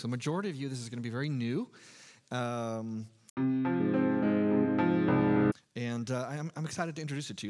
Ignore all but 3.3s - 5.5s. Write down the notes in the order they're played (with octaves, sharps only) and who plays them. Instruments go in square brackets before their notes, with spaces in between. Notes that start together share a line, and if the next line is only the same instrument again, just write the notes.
[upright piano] C3
F3
[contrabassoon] G#2
[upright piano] C4
[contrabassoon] G#2 [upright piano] G#3
[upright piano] C3
[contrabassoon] G#2
[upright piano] F3
C2
C3